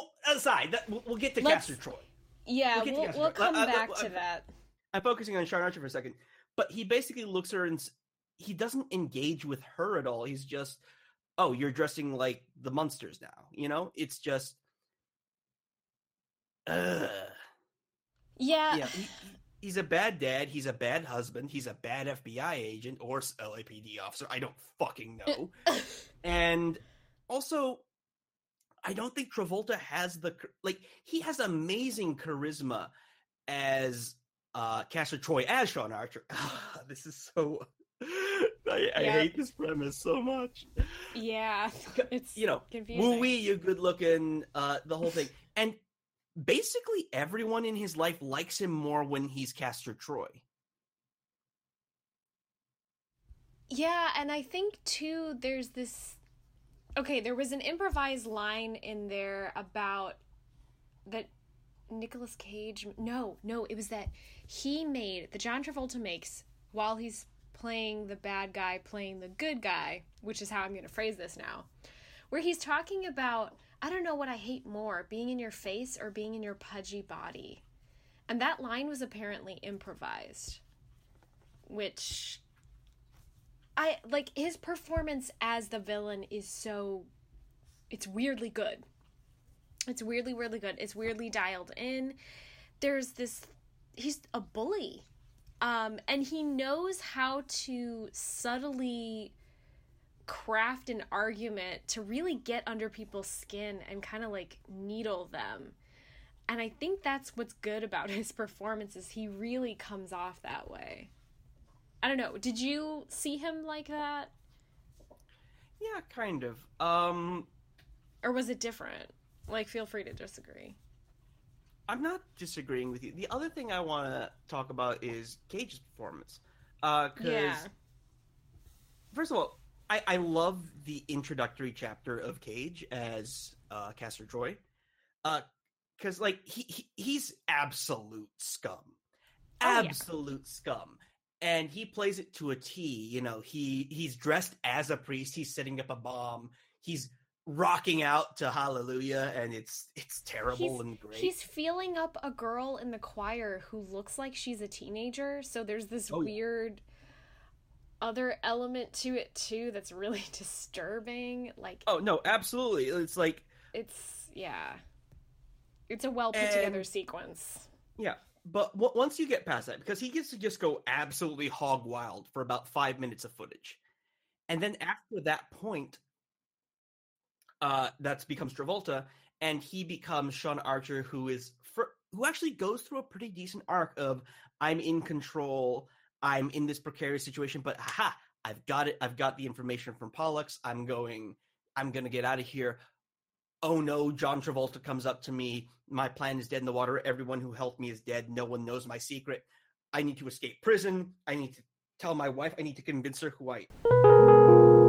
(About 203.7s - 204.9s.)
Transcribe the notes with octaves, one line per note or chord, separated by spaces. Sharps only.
A#4
B2 B4
G#4
A#4
G#3 B3
G#4
B2 F4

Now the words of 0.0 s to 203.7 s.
aside, that, we'll, we'll get to Let's- Castor Troy. Yeah, We'll we'll, we'll come uh, back uh, to that. I'm focusing on Sean Archer for a second, but he basically looks at her and he doesn't engage with her at all. He's just, oh, you're dressing like the monsters now. You know, it's just, uh, Yeah. yeah. He- he's a bad dad. He's a bad husband. He's a bad FBI agent or LAPD officer. I don't fucking know. and also, I don't think Travolta has the like. He has amazing charisma as uh Castor Troy as Sean Archer. this is so. I, I Yeah. hate this premise so much. Yeah. It's You know, woo wee, you good looking, uh, the whole thing, and basically everyone in his life likes him more when he's Castor Troy. Yeah, and I think too there's this Okay, there was an improvised line in there about that Nicolas Cage no, no, it was that he made the John Travolta makes while he's playing the bad guy playing the good guy, which is how I'm going to phrase this now. Where he's talking about I don't know what I hate more, being in your face or being in your pudgy body. And that line was apparently improvised, which I like his performance as the villain is so it's weirdly good. It's weirdly weirdly good. It's weirdly dialed in. There's this he's a bully. Um and he knows how to subtly craft an argument to really get under people's skin and kind of like needle them. And I think that's what's good about his performances. He really comes off that way. I don't know. Did you see him like that? Yeah, kind of. Um, Or was it different? Like, feel free to disagree. I'm not disagreeing with you. The other thing I want to talk about is Cage's performance. Because, Yeah. first of all, I, I love the introductory chapter of Cage as uh, Castor Troy. Uh Because, like, he, he he's absolute scum. Oh, yeah. Absolute scum. And he plays it to a T. You know, he he's dressed as a priest. He's setting up a bomb. He's rocking out to Hallelujah, and it's it's terrible He's, and great. he's feeling up a girl in the choir who looks like she's a teenager. So there's this Oh, yeah. weird other element to it, too, that's really disturbing. Like, Oh no, absolutely. It's like it's, yeah. It's a well put And- together sequence. yeah, but w- once you get past that, because he gets to just go absolutely hog wild for about five minutes of footage, and then after that point, uh, that becomes Travolta, and he becomes Sean Archer, who is for, who actually goes through a pretty decent arc of I'm in control, I'm in this precarious situation, but ha, I've got it, I've got the information from Pollux, I'm going, I'm gonna get out of here. Oh no, John Travolta comes up to me. My plan is dead in the water. Everyone who helped me is dead. No one knows my secret. I need to escape prison. I need to tell my wife. I need to convince her who I